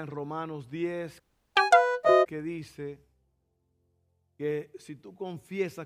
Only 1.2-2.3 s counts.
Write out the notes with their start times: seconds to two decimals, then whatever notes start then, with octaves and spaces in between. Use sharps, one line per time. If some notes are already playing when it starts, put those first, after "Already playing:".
1.57 G4 G#5
1.72 B4 F5
2.05 F#4 C5 D#5 E5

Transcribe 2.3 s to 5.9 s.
que dice que si tú confiesas